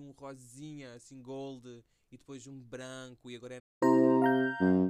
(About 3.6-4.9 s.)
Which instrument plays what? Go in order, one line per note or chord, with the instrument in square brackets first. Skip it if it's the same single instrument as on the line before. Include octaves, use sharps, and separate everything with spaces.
[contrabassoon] C3 [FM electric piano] E4 C5 A#5
[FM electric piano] F5 A#5 G6
[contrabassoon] F#2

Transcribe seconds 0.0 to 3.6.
um rosinha assim gold e depois um branco e agora é